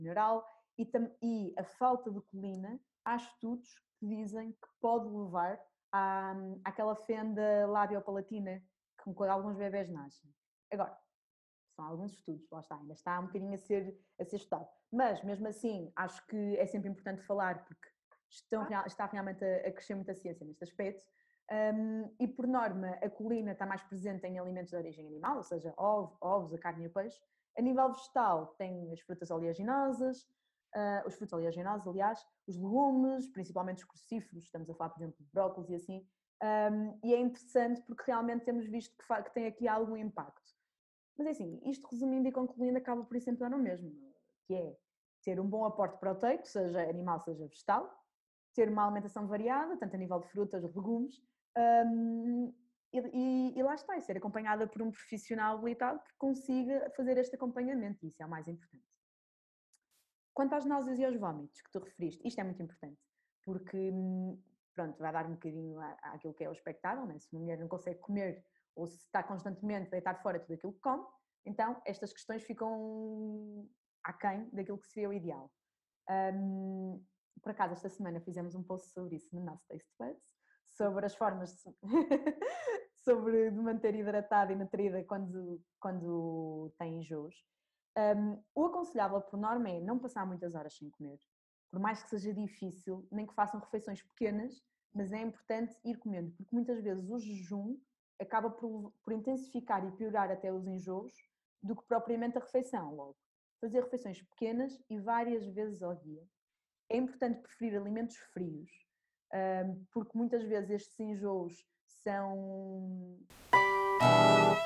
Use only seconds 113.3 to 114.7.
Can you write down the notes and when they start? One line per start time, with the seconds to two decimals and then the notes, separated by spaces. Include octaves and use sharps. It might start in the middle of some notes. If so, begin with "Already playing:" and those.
113.53 G3 G4 D5 B5
114.01 B2 D#3 E3 G3 D4 G#4 E5